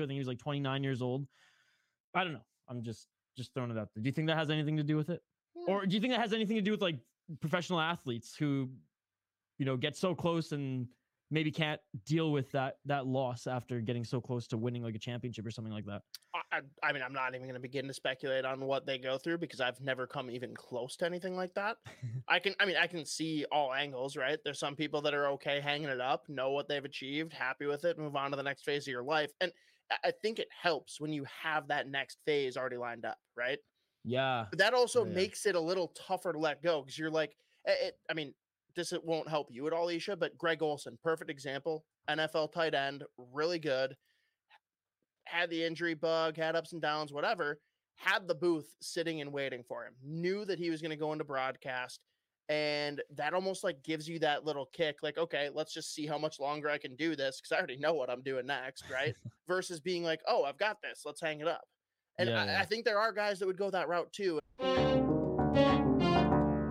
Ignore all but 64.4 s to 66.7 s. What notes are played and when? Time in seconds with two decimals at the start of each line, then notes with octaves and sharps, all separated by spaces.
64.61 F#3 C4
64.77 D2
64.92 C3
65.08 D#3
65.23 F#3
65.38 D2
65.54 D2 C#4
65.70 D2
65.85 C3
66.01 F3 F4
66.16 D2
66.32 D2